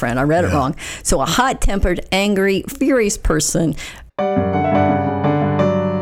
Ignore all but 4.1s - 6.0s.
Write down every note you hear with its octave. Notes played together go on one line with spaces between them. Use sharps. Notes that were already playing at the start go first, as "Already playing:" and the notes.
G3 D5 F#5
F#2
D3 F#5
E5
G2 D5 F#5
C#3
C#3
D3 D5 F#5
G2
F#3 D5